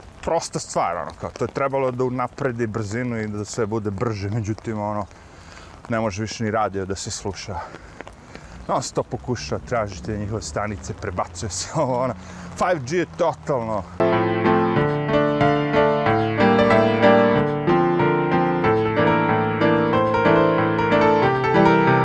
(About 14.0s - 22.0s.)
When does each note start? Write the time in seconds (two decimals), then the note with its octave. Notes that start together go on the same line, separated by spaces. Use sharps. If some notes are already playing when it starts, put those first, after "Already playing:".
Already playing: A2 F3 A3 C4 E5
14.12 A2
14.44 F3 A3 C4
14.76 D3
15.08 A3 D4
15.41 D3 F5
15.73 A3 D4
16.06 A2
16.38 G3 A#3 D4
16.59 D5
16.70 A2 E5
17.02 G3 A#3 D4
17.35 D3
17.67 F3 C4
17.99 D3 A#4
18.32 F3 C4
18.64 A2 A4
18.86 A4
18.96 E3 A#3 D4
19.07 A#4
19.29 A2
19.60 E3 A#3 D4
19.93 A2 C5
20.14 A#4
20.25 E3 A3 D4
20.36 C5
20.58 A2
20.78 A#4
20.90 E3 A3 D4
21.01 A4
21.22 C3 G4
21.44 A4
21.54 E3 G3
21.65 A#4
21.87 C3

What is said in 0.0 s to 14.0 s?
prosta stvar, ono, kao, to je trebalo da unapredi brzinu i da sve bude brže, međutim, ono, ne može više ni radio da se sluša. No, sto pokuša tražite njihove stanice, prebacuje se ovo, ono, 5G je totalno,